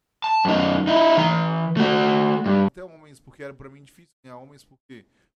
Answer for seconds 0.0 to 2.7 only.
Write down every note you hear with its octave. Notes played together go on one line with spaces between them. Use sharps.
A5
F#2 D#4
D#4 E4
E3 A#5
A3 F#4
G2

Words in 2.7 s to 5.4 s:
até homens, porque era pra mim difícil ganhar homens, porque